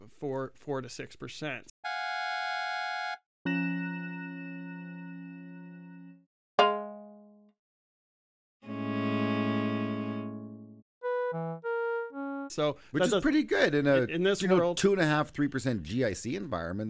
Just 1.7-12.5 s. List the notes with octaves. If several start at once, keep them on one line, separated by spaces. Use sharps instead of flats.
F5 F#5 G#5
F3 C#4 A#5 F#6 A#6 E7
G#3 F5
A2 G#3 C#4
B4
E3
A#4
C#4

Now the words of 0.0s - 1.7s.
four four to six percent.